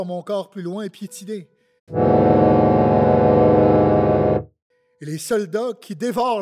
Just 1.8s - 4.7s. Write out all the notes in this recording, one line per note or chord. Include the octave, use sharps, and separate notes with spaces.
D#2 G#2 B2 D3 E3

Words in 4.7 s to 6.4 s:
et les soldats qui dévorent